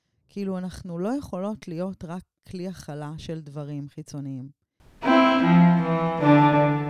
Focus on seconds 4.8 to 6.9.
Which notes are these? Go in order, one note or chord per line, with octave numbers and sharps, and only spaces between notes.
C4 E4
F3
E3
D3 D4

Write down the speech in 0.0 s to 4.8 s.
כאילו, אנחנו לא יכולות להיות רק כלי הכלה של דברים חיצוניים.